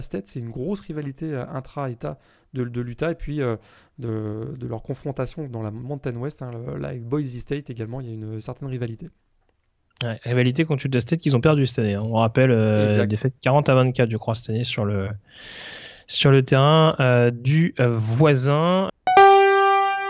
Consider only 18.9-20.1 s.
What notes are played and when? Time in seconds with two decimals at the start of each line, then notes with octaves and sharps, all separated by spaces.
19.07 F#5
19.17 G4 G5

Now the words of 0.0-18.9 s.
State, c'est une grosse rivalité euh, intra-État de, de l'Utah et puis euh, de, de leur confrontation dans la Mountain West, hein, là, avec Boise State également, il y a une certaine rivalité. Ouais, rivalité contre Utah State qu'ils ont perdu cette année. hein. On rappelle euh, Exact. défaite 40 à 24, je crois, cette année sur le sur le terrain euh, du euh, voisin.